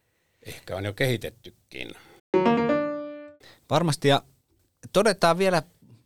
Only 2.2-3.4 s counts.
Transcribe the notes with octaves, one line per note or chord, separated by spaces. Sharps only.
F#3
A#3
A#3
D4